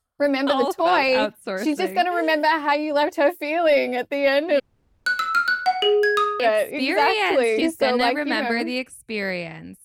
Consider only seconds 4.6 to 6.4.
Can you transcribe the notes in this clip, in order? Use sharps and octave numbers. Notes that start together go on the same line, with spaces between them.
F#6
E6
F6
F#6
F#5
G#4
G#6
D#6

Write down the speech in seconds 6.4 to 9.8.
it. experience. Exactly. She's So, gonna like, you remember know, the experience.